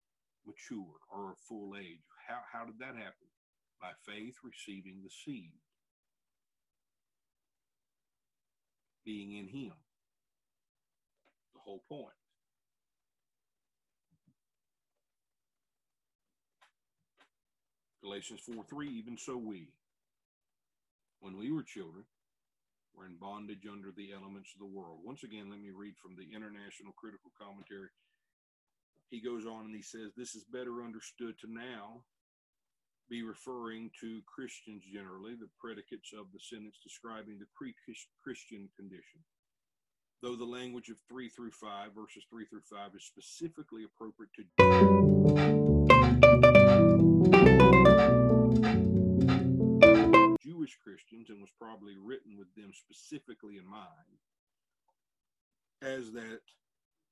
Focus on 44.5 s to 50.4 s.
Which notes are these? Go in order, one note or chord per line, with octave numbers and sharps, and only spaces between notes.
F#2 B4
G3
D3
D3
A3
D2
B2 C5
B2
D5
B2
D5
G2 D5
E3
E3
F#3
G4
C2 A4
F#3 B4
C5
A3 D5
B2
A3
A3
F#2
F#2
C3
C3
A3
E4 D5
E4
C5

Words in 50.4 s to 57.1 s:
Jewish Christians and was probably written with them specifically in mind, as that